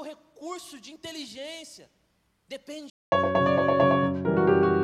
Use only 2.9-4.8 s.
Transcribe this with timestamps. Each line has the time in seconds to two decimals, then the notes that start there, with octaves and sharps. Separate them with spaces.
3.12 F#2 C#5
3.23 C#5
3.35 C#3 F#3 C#5
3.46 D5
3.57 F#2 C#5
3.68 C#5
3.80 C#3 F#3 C#5
3.91 C#5
4.02 F#2
4.25 E3 G3 A#4
4.37 F#4
4.47 F#2 G4
4.63 F#4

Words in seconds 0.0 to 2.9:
recurso de inteligência. Depende